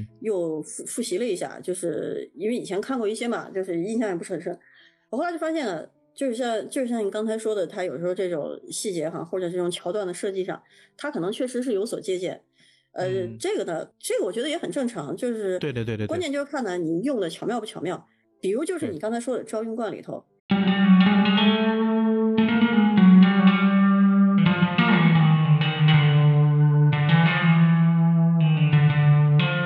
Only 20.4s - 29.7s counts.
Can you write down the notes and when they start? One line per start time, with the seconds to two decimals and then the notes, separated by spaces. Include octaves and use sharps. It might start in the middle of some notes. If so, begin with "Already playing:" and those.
20.51 G3
20.63 F#3
20.67 G3
20.84 F#3
21.00 G3
21.06 G#3
21.13 G3
21.25 G#3
21.37 A3
22.38 A3
22.48 A#3
22.61 A#3
22.73 G#3
22.97 F#3
23.23 G3
23.39 F#3
23.47 G3
24.38 E3
24.46 F3
24.62 F3
24.78 A#3
24.95 E3
25.15 E3
25.19 D#3
25.44 D3
25.61 D#3
25.78 D3
25.88 D#3
25.94 D3
26.93 D3
27.09 E3
27.26 F3
27.42 E3
28.40 D#3
28.57 D3
28.73 D3
28.90 D3
29.39 F3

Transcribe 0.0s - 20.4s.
又复复习了一下，就是因为以前看过一些嘛，就是印象也不是很深。我后来就发现了，就是像就是像你刚才说的，他有时候这种细节哈，或者这种桥段的设计上，他可能确实是有所借鉴。呃，这个呢，这个我觉得也很正常，就是对对对对，关键就是看呢你用的巧妙不巧妙。比如就是你刚才说的《昭云观》里头，